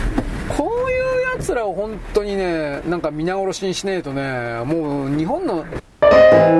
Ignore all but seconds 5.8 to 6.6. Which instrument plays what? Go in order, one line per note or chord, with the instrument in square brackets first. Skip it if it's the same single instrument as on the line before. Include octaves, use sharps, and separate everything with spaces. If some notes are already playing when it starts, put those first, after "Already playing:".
[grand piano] D5
[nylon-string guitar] C4 [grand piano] D#5
[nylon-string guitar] E3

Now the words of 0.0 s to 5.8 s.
こういうやつらを本当にね、なんか皆殺しにしねえとね、もう日本の、